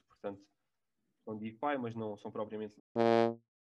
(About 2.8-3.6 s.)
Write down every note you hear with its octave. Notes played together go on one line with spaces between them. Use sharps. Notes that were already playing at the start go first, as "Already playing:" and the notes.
A#2